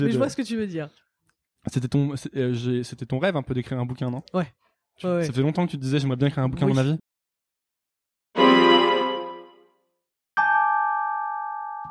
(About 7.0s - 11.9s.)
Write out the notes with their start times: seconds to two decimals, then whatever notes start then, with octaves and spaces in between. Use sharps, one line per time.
8.36 F3 G3 C4 F4 G#4 B5
10.37 G#5 A5 D6 G6